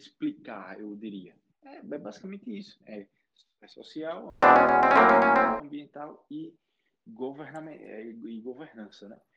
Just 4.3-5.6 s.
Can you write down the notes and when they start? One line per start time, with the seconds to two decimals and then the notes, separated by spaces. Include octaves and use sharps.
4.42 E2 B2 G#3 B3 C4 D4
4.56 C#4
4.69 C#4
4.83 C4
4.91 C#4
4.96 A2 F#3 A#3 C4
5.09 C#4
5.22 C#4
5.36 C4